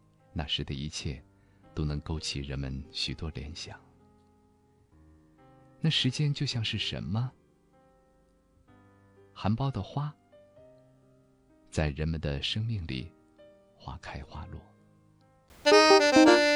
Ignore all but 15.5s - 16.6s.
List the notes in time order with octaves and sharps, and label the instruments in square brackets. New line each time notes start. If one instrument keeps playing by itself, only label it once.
[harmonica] D4
[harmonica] D#4 [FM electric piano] G#4
[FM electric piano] G4
[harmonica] D4
[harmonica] C4 [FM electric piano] D#4
[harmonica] A#3 D4 [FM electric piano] F4